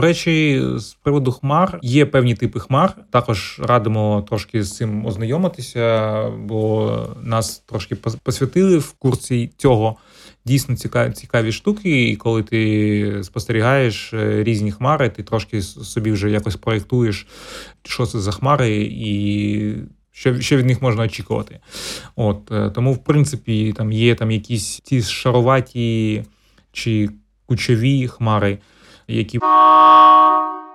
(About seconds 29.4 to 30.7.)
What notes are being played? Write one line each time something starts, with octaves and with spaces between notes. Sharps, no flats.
D#4 F#4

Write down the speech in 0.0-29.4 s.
речі, з приводу хмар є певні типи хмар. Також радимо трошки з цим ознайомитися, бо нас трошки посвятили в курсі цього дійсно цікаві цікаві штуки, і коли ти спостерігаєш е, різні хмари, ти трошки собі вже якось проєктуєш, що це за хмари, і що що від них можна очікувати. От е, Тому, в принципі, там є там якісь ті шароваті чи кучові хмари. Які